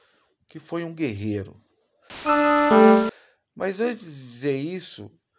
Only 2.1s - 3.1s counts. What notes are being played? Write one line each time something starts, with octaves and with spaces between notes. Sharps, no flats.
D4 D#6 E6
G3 A3